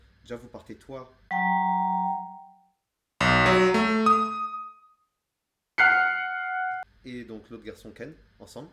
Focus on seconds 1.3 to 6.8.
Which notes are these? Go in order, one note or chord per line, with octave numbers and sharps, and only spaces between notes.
F#3 G5 A#5
B1
F#3
A3
D#6
F#5 F6 F#6 C7 C#7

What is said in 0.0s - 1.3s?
déjà vous partez toi